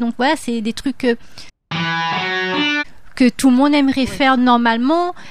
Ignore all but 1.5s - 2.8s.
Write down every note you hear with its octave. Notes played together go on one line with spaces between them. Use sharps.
E3
F#3
D4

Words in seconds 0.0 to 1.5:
Donc voilà, c'est des trucs